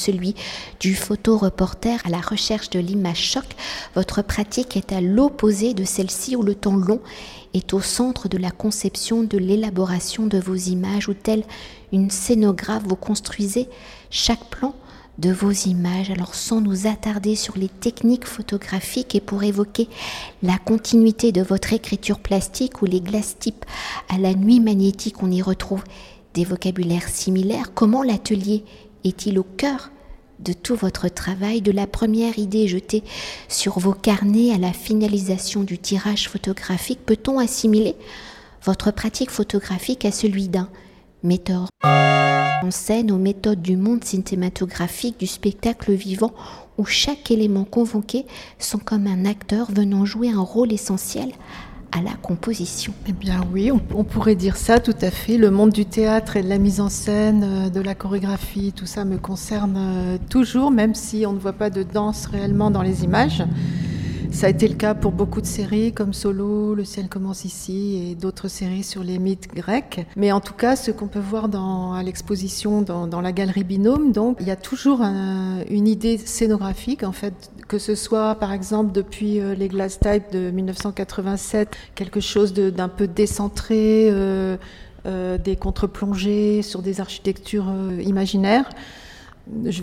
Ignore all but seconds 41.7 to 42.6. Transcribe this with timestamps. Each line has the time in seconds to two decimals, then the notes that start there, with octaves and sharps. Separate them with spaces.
41.84 D3 C#4 G#4 C#5 D#5 F5 F#5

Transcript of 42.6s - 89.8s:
en scène aux méthodes du monde cinématographique du spectacle vivant où chaque élément convoqué sont comme un acteur venant jouer un rôle essentiel à la composition. Eh bien oui, on, pourrait dire ça tout à fait. Le monde du théâtre et de la mise en scène, euh, de la chorégraphie, tout ça me concerne euh, toujours, même si on ne voit pas de danse réellement dans les images. Ça a été le cas pour beaucoup de séries comme Solo, Le ciel commence ici et d'autres séries sur les mythes grecs. Mais en tout cas, ce qu'on peut voir dans, à l'exposition dans, la galerie Binôme, donc il y a toujours une idée scénographique en fait, que ce soit par exemple depuis euh, les Glass Type de 1987, quelque chose d'un peu décentré, euh, euh, des contre-plongées sur des architectures imaginaires je